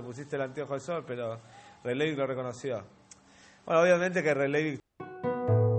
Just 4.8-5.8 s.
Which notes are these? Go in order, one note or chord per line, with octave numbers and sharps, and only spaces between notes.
F#4
B3
A2